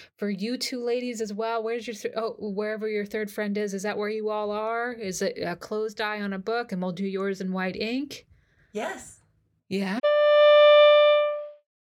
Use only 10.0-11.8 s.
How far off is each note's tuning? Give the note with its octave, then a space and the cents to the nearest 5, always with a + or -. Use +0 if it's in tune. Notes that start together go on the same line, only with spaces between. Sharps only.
D5 +15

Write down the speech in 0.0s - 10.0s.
for you two ladies as well. Where's your th- oh wherever your third friend is? Is that where you all are? Is it a closed eye on a book, and we'll do yours in white ink? Yes, Yeah.